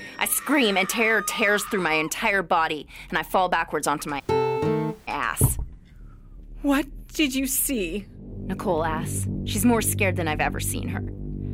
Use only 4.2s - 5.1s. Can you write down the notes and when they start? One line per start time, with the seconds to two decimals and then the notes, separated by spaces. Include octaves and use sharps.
4.29 C3 A4
4.62 D#3 A3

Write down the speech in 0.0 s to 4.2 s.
I scream, and terror tears through my entire body, and I fall backwards onto my